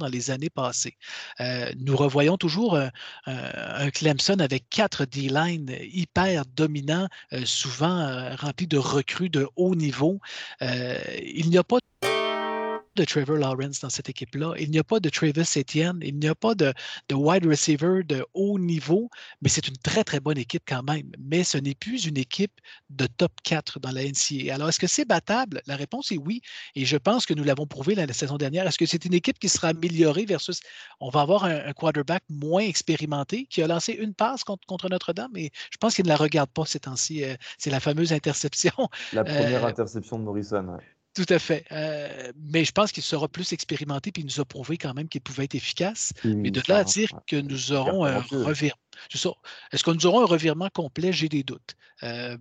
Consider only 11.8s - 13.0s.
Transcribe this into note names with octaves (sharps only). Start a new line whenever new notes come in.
A3 D#4 G4